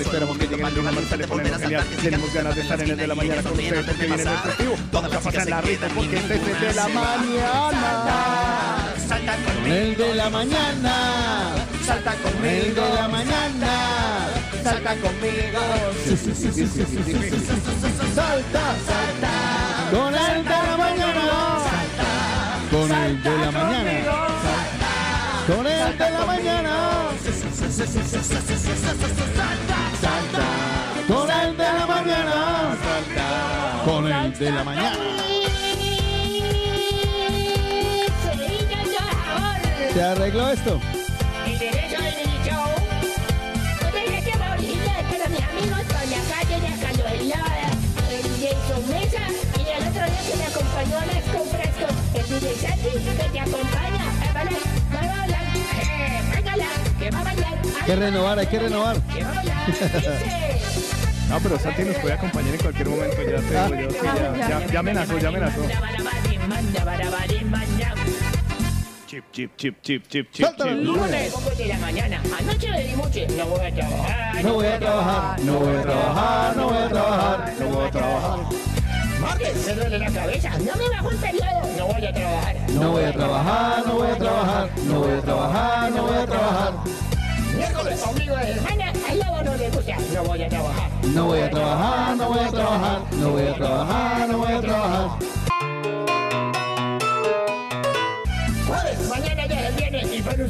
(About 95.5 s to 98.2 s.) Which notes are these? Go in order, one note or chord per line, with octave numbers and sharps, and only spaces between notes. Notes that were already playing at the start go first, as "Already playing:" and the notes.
Already playing: F4
D3
G#3
B2 F4
B2
B2 F#4
B2
B2 A4
G#3
B3
B2
C#5
A2 B4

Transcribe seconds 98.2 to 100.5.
Jueves, mañana ya es y